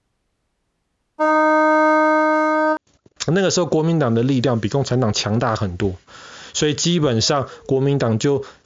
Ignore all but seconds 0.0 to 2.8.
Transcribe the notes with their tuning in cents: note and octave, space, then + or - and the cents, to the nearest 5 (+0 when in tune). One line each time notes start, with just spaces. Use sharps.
D#4 -10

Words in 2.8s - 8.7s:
那个时候国民党的力量比共产党强大很多，所以基本上国民党就。